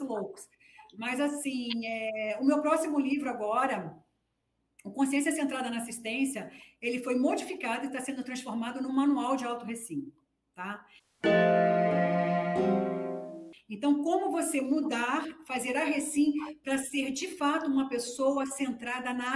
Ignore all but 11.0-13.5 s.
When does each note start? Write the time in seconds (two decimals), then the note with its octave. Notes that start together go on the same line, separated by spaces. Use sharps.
11.24 F3 A3 E4 G4 A4 D#5
11.91 C#4
12.56 G3 C4 F#4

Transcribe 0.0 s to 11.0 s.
loucos. Mas, assim, é, o meu próximo livro agora, o Consciência Centrada na Assistência, ele foi modificado e está sendo transformado num manual de auto-recim. Tá?